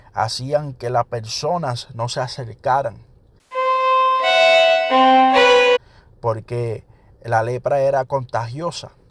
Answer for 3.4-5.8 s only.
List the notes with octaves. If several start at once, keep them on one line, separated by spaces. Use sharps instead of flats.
C5
E5 F#5
C4
B4 C#5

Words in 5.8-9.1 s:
porque la lepra era contagiosa,